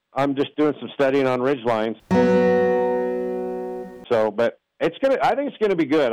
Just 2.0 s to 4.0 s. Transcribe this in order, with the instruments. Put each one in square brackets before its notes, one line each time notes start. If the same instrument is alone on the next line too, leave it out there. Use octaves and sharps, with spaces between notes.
[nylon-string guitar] F#3 B3